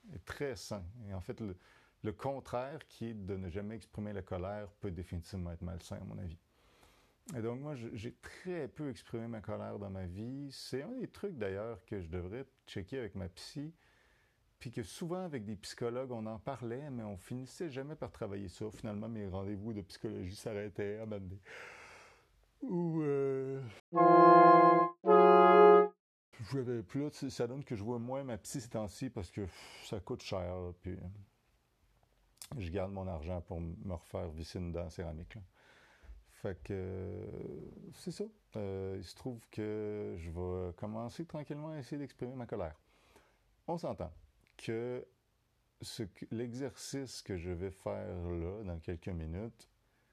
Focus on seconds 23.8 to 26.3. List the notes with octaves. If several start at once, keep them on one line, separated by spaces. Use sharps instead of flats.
E3 F3 F4 G#5 C6
F#3 F4 G#4